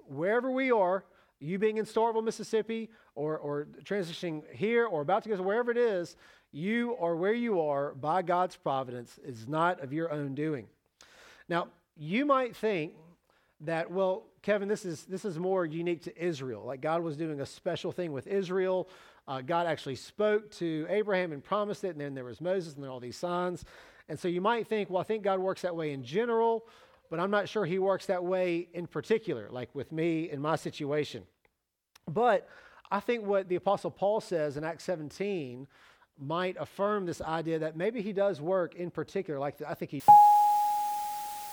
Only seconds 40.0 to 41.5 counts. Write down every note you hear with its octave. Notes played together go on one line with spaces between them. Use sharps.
G#5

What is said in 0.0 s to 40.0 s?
Wherever we are, you being in Starkville, Mississippi, or, or transitioning here or about to go, wherever it is, you are where you are by God's providence. It's not of your own doing. Now, you might think that, well, Kevin, this is, this is more unique to Israel. Like God was doing a special thing with Israel. Uh, God actually spoke to Abraham and promised it, and then there was Moses and then all these signs. And so you might think, well, I think God works that way in general, but I'm not sure he works that way in particular, like with me in my situation. But I think what the Apostle Paul says in Acts 17 might affirm this idea that maybe he does work in particular, like I think he